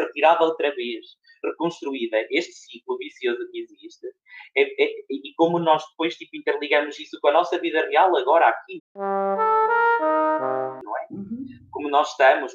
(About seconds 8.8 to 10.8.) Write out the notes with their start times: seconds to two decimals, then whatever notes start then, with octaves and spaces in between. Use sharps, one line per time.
8.98 G3
9.37 A4
9.68 A#4
10.01 D#4
10.40 C3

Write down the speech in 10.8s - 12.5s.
não é? Uhum. Como nós estamos,